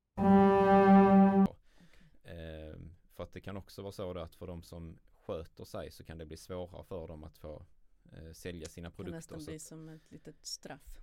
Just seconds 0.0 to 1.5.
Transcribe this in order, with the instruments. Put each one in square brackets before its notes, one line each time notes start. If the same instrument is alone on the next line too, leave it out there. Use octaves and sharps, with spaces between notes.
[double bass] G3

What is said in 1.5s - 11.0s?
Okay. Eh, för att det kan också vara så att för de som sköter sig så kan det bli svårare för dem att få eh, sälja sina produkter. Det kan nästan bli som ett litet straff.